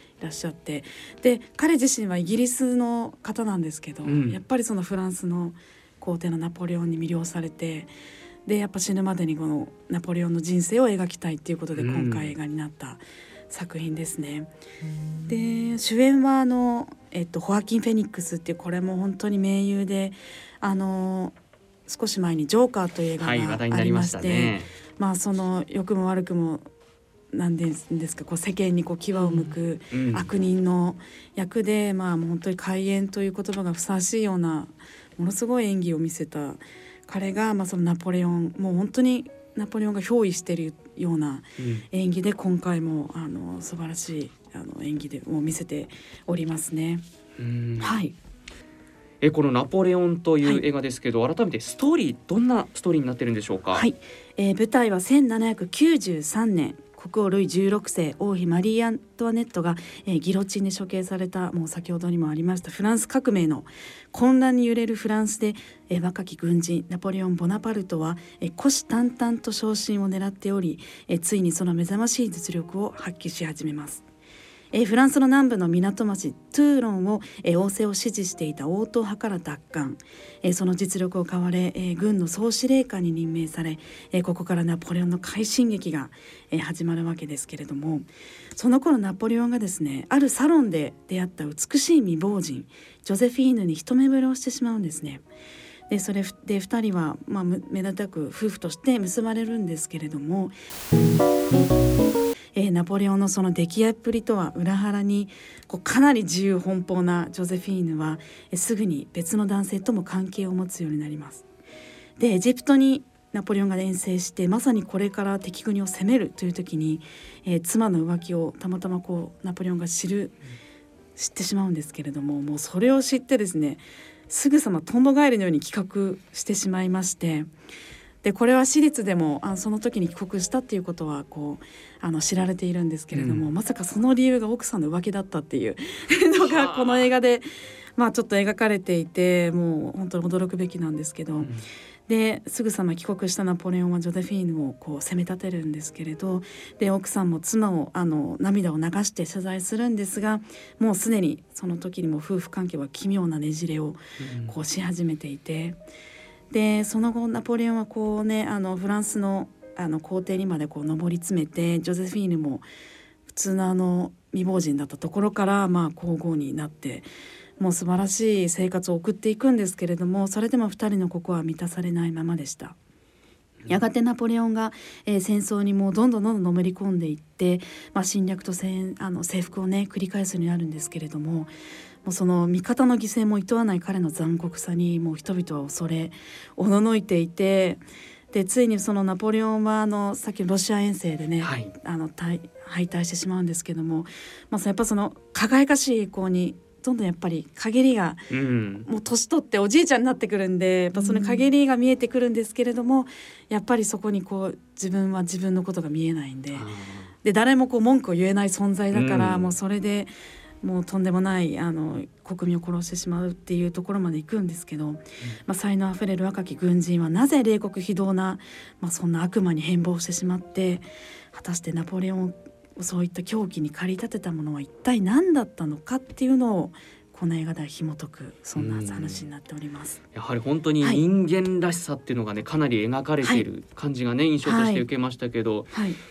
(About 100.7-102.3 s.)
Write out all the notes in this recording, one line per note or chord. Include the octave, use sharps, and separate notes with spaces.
A#2 D#3 E3 A#3 G#4
D4 F#4 B4 D5 F5 B5
C3 F3 C4 C#4 F#4
A#1 B2 D#4 F#4 C#5
A3 C#4 D#4 B4
C#4 A#4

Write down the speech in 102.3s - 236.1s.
えーナポレオンのその出来合っぷりとは裏腹にこうかなり自由奔放なジョゼフィーヌは、えーすぐに別の男性とも関係を持つようになります。でエジプトにナポレオンが遠征してまさにこれから敵国を攻めるという時に、えー妻の浮気をたまたまこうナポレオンが知る知ってしまうんですけれどももうそれを知ってですねすぐさまとんぼ返りのように帰国してしまいましてでこれは私立でもあその時に帰国したっていうことはこうあの知られているんですけれども、うん。まさかその理由が奥さんの浮気だったっていうのがこの映画でまあちょっと描かれていてもう本当に驚くべきなんですけど、ですぐさま帰国したナポレオンはジョゼフィーヌをこう責め立てるんですけれどで奥さんも妻をあの涙を流して謝罪するんですがもうすでにその時にも夫婦関係は奇妙なねじれをこうし始めていて。でその後ナポレオンはこうねあのフランスのあの皇帝にまでこう上り詰めてジョゼフィーヌも普通のあの未亡人だったところからまあ皇后になって もう素晴らしい生活を送っていくんですけれどもそれでも2人の心は満たされないままでした。やがてナポレオンが、えー戦争にもうどんどんどんどんのめり込んでいって、まあ、侵略と戦あの征服をね繰り返すようになるんですけれどももうその味方の犠牲も厭わない彼の残酷さにもう人々は恐れおののいていてでついにそのナポレオンはあのさっきロシア遠征でね、はいあの敗敗退してしまうんですけども、まあ、やっぱその輝かしい栄光にどんどんやっぱり陰りがうん。もう年取っておじいちゃんになってくるんでやっぱその陰りが見えてくるんですけれども、やっぱりそこにこう自分は自分のことが見えないんでで誰もこう文句を言えない存在だから、うん。もうそれでもうとんでもないあの国民を殺してしまうっていうところまで行くんですけど、まあ、才能あふれる若き軍人はなぜ冷酷非道な、まあ、そんな悪魔に変貌してしまって果たしてナポレオンをそういった狂気に駆り立てたものは一体何だったのかっていうのをこの映画では紐解くそんな話になっております。やはり本当に人間らしさっていうのがねかなり描かれている感じがね印象として受けましたけど、はい、